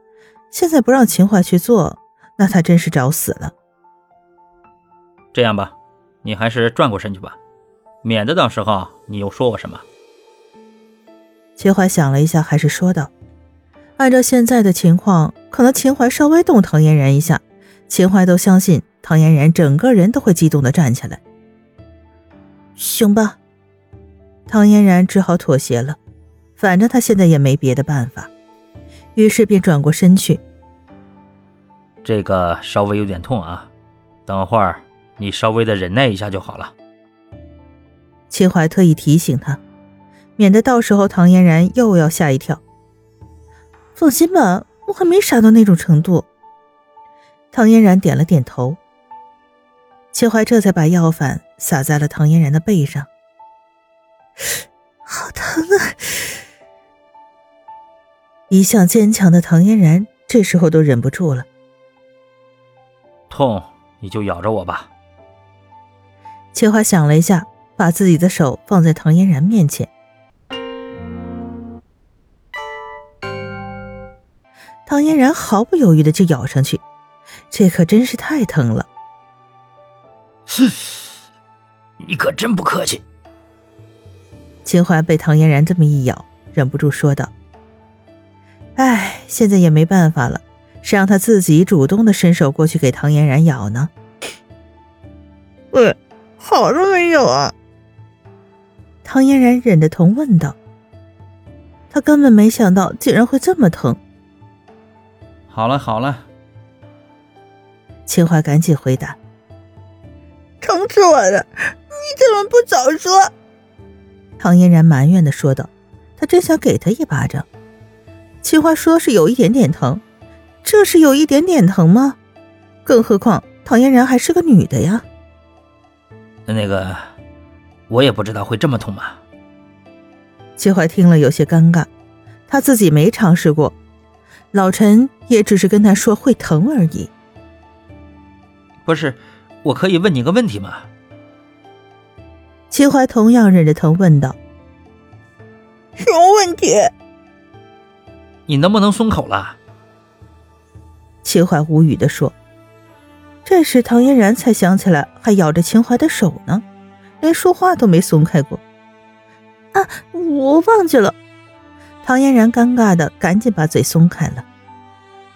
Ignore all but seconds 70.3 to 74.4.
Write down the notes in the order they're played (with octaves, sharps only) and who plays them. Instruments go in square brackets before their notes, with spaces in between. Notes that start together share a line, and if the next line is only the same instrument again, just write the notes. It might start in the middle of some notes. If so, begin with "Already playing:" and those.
[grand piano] C4 A#4 F7
[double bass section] F2 A#3
[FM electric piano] A4 D5 B5
G#1 G3 C5 G5 F6 C#7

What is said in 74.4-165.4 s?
唐嫣然毫不犹豫的就咬上去。这可真是太疼了！哼，你可真不客气。秦淮被唐嫣然这么一咬，忍不住说道：“哎，现在也没办法了，是让他自己主动的伸手过去给唐嫣然咬呢。”“喂，好了没有啊？”唐嫣然忍着疼问道。他根本没想到竟然会这么疼。好了好了。秦淮赶紧回答：“疼死我了！你怎么不早说？”唐嫣然埋怨的说道：“他真想给他一巴掌。”秦淮说是有一点点疼，这是有一点点疼吗？更何况唐嫣然还是个女的呀。那个，我也不知道会这么痛吧。秦淮听了有些尴尬，他自己没尝试过，老陈也只是跟他说会疼而已。不是，我可以问你个问题吗？秦淮同样忍着疼问道：“什么问题？你能不能松口了？”秦淮无语的说。这时唐嫣然才想起来，还咬着秦淮的手呢，连说话都没松开过。啊，我忘记了。唐嫣然尴尬的赶紧把嘴松开了。